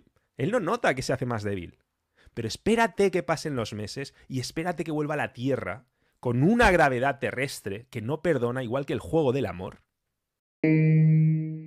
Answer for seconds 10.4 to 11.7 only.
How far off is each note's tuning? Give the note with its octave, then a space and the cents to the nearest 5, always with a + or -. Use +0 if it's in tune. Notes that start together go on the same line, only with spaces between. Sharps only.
D#3 +15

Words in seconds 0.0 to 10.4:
él no nota que se hace más débil. Pero espérate que pasen los meses y espérate que vuelva a la Tierra con una gravedad terrestre que no perdona, igual que el juego del amor.